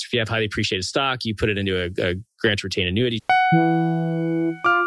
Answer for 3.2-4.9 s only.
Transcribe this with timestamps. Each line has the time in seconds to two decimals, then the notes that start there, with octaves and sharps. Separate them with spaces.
3.29 F#5
3.52 E3
4.64 F4 D6 F6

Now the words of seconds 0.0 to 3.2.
If you have highly appreciated stock, you put it into a, a grant retain annuity